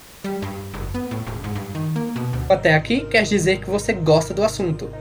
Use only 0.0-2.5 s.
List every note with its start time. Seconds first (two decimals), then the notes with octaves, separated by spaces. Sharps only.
0.24 G3
0.42 G2
0.74 F#1
0.95 B3
1.11 A2
1.27 E1
1.44 G#2
1.56 G2
1.75 D#3
1.96 A#3
2.16 B2
2.33 D2